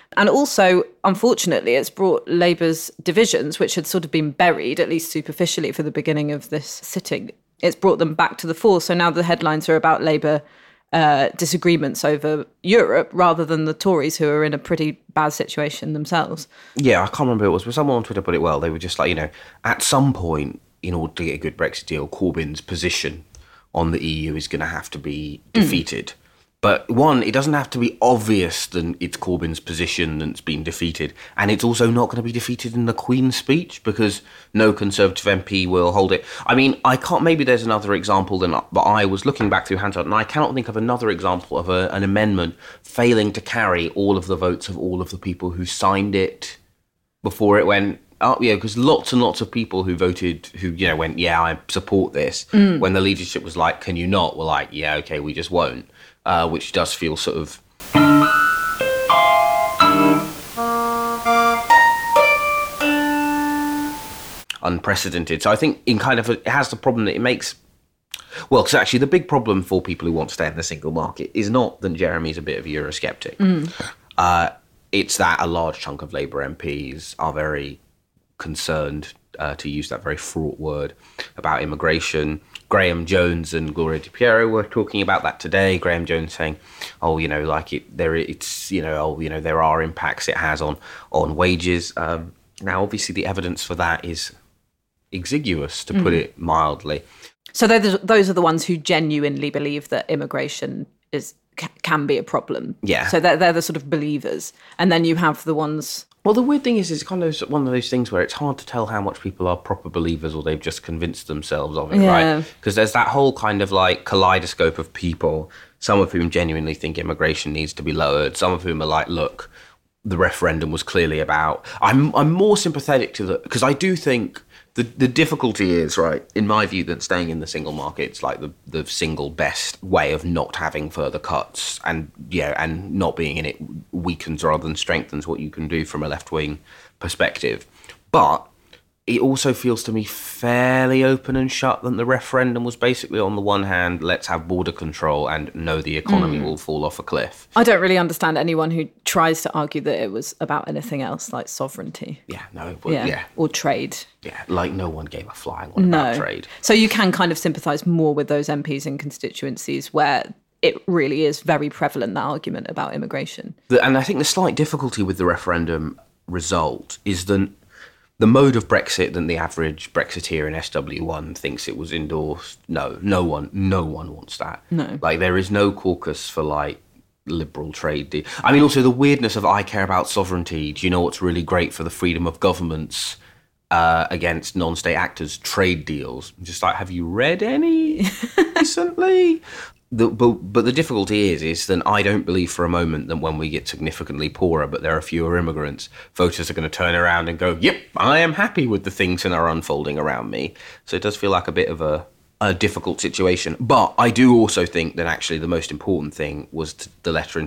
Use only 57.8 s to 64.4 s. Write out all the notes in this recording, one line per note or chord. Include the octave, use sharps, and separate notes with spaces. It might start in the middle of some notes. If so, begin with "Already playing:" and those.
D3 D4 D#5 E6 F6
D#6 E6 F#6
C5
E5 F5 G#5 C6 D6
D#3 G3 D4 E4 E6
A#3
A#3 F5 D6
A#5
D5
D4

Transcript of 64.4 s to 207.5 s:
unprecedented. So I think in kind of a, it has the problem that it makes. Well, because actually the big problem for people who want to stay in the single market is not that Jeremy's a bit of a Eurosceptic. Uh, it's that a large chunk of Labour MPs are very concerned, uh, to use that very fraught word, about immigration. Graham Jones and Gloria De Piero were talking about that today. Graham Jones saying, "Oh, you know, like it, there, it's, you know, oh, you know, there are impacts it has on on wages." Um, now, obviously, the evidence for that is exiguous, to put mm. it mildly. So those those are the ones who genuinely believe that immigration is can be a problem. Yeah. So they're they're the sort of believers, and then you have the ones. Well, the weird thing is, it's kind of one of those things where it's hard to tell how much people are proper believers or they've just convinced themselves of it, Yeah. right? Because there's that whole kind of like kaleidoscope of people, some of whom genuinely think immigration needs to be lowered, some of whom are like, look, the referendum was clearly about. I'm I'm more sympathetic to the because I do think the the difficulty is right in my view that staying in the single market it's like the the single best way of not having further cuts and yeah and not being in it weakens rather than strengthens what you can do from a left wing perspective, but it also feels to me fairly open and shut that the referendum was basically on the one hand let's have border control and no the economy mm. will fall off a cliff I don't really understand anyone who tries to argue that it was about anything else like sovereignty. yeah no but Yeah. yeah Or trade. yeah like no one gave a flying one No. about trade So you can kind of sympathise more with those MPs in constituencies where it really is very prevalent that argument about immigration. The, and I think the slight difficulty with the referendum result is that the mode of Brexit that the average Brexiteer in SW1 thinks it was endorsed. No, no one, no one wants that. No. like there is no caucus for like liberal trade. De- I mean, also the weirdness of I care about sovereignty. Do you know what's really great for the freedom of governments? Uh, against non-state actors trade deals just like have you read any recently the, but, but the difficulty is is that I don't believe for a moment that when we get significantly poorer, but there are fewer immigrants, voters are going to turn around and go, "Yep, I am happy with the things that are unfolding around me." So it does feel like a bit of a a difficult situation. But I do also think that actually the most important thing was the letter in